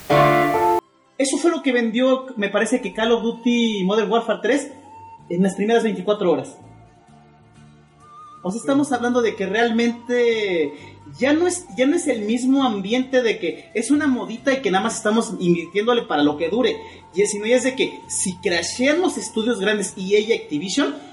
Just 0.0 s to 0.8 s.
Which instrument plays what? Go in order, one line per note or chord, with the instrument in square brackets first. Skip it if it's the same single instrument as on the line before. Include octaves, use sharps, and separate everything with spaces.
[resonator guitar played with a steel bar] D3 A3 D4 F4 [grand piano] D5 F5
[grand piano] F4 A4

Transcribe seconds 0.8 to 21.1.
Eso fue lo que vendió, me parece que Call of Duty Modern Warfare 3 en las primeras 24 horas. O sea, estamos hablando de que realmente ya no es ya no es el mismo ambiente de que es una modita y que nada más estamos invirtiéndole para lo que dure. Y es, sino ya es de que si crashean los estudios grandes EA y Activision,